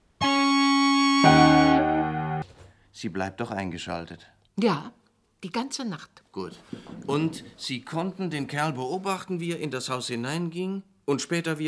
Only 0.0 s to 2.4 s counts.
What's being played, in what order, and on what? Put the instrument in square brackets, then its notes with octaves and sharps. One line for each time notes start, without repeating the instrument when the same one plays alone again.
[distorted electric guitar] C#4 G#5 [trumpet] C#6
[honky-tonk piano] D#2 F#5 G5 [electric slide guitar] D#4